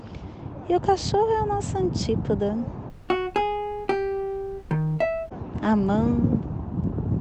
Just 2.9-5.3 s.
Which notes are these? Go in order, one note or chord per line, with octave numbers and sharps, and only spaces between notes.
F#4
G#4
G4
D#3
E5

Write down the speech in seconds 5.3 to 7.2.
a mão